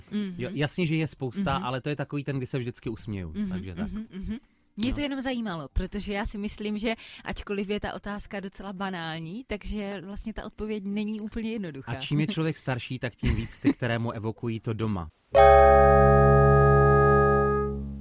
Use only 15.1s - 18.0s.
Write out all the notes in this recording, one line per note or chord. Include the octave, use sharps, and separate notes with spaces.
C#2 G#4 C#5 E5 G5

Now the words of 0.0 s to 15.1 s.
Mhm. Jo, jasně, že je spousta, ale to je takový ten, kdy se vždycky usměju. Mhm, Takže tak. Mě to jenom zajímalo, protože já si myslím, že ačkoliv je ta otázka docela banální, takže vlastně ta odpověď není úplně jednoduchá. A čím je člověk starší, tak tím víc ty, kterému evokují to doma.